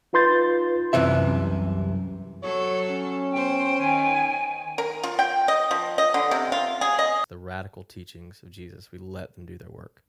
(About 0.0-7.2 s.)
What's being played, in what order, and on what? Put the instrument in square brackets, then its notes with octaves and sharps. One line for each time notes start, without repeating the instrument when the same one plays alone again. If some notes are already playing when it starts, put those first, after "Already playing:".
[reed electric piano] D#4 F4 B4 C6 G6 A6
[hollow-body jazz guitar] C2 F#2 C3 E3 E5
[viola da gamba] F#3 A4 [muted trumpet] C#5
[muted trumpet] C#4
[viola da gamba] B3 C5 [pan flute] G5
[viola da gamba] D#3 [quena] G#5
[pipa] A#4
F4
G5
D#5
F3
D#5
D3
C3
F4
G#4
D#5